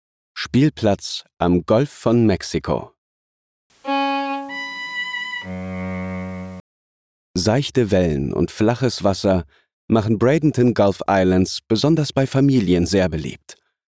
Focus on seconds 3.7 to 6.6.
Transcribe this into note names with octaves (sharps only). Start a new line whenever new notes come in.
C#4
B5
F#2